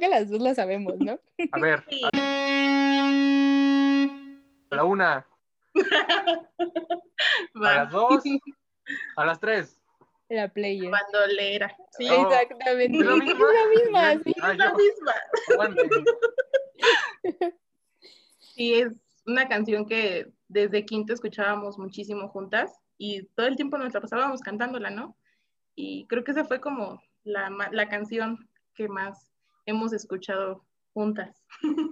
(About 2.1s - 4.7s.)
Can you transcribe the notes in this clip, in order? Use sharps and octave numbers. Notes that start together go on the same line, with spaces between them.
C#4 C#5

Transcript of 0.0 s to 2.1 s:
que las dos la sabemos, ¿no? A ver, a